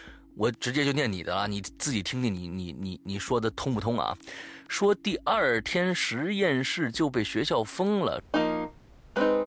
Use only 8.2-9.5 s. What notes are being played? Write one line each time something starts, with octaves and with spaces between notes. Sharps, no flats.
F3 A#3 D#4
G#3 C4 D#4 B4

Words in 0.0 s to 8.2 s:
我直接就念你的了，你自己听听，你你你你说的通不通啊？说第二天实验室就被学校封了。